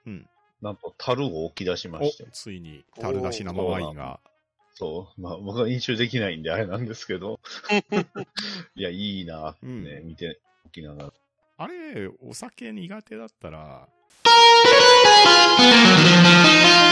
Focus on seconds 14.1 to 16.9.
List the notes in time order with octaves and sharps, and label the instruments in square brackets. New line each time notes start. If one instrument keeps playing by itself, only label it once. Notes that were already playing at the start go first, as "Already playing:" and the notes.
[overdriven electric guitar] A#4
B4
C#5
B4
G#4
F4
B3
A#3
F#3
D#3
F3
F3
D#4
F4